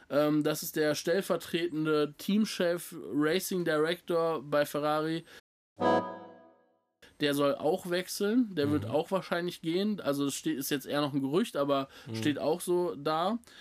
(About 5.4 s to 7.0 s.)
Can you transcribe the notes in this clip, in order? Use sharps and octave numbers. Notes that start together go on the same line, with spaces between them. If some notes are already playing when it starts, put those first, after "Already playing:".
G#2 F#3 B3 E4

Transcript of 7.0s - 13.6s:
Der soll auch wechseln. Der wird auch wahrscheinlich gehen. Also steht, ist jetzt eher noch ein Gerücht, aber steht auch so da.